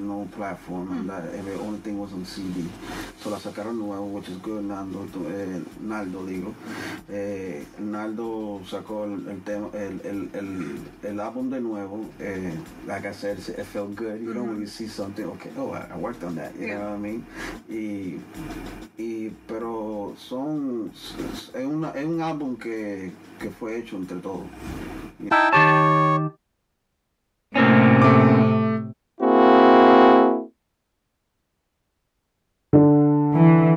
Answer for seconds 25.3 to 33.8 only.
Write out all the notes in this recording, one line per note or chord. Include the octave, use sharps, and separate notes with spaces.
D#4 E4 G5 A5
D#3 G4 C#5 A5
A2 C3 A#3 C4 C#4
A3 D6
A#3 C4 E4 F#4 G#4
D3 D4
E3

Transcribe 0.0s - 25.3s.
no platform, and that, the only thing was on CD. So la sacaron nuevo, which is good, Nando, eh, Naldo digo. Eh, Naldo sacó el, el tema, el, el, el, el álbum de nuevo, eh, like I said, it felt good, you know, when you see something, okay, oh, I, I worked on that, you Yeah. know what I mean? Y, y pero son, es, una, es un álbum que, que fue hecho entre todos. You